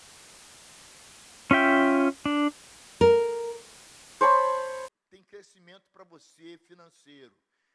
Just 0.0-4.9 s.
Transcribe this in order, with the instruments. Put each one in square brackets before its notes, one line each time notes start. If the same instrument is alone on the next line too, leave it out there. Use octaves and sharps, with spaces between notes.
[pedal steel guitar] C#4 F4 E5 G5
D4
[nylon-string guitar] A#4
[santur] C5 C#5 A5 B5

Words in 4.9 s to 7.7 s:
tem crescimento para você financeiro.